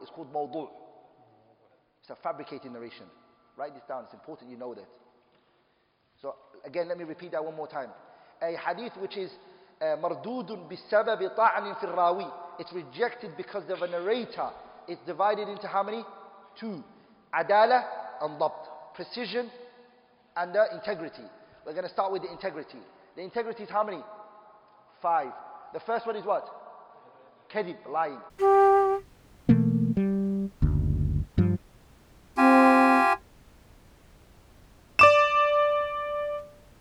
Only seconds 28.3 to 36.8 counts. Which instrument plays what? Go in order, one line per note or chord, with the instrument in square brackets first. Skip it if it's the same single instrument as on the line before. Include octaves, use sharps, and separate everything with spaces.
[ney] G4
[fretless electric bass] B2 E3 A3 A#3
G3
F#1 D2
G2 F3
[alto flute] C4 [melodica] F4 G4 G#5
[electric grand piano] D5 D6 E7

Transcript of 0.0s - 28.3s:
It's called mawdu'. It's a fabricated narration. Write this down. It's important you know that. So again, let me repeat that one more time. A hadith which is mardudun bisababi ta'anin fil rawi. It's rejected because of a narrator. It's divided into how many? Two. Adala and dabt. Precision and uh, integrity. We're going to start with the integrity. The integrity is how many? Five. The first one is what? Kadib, lying.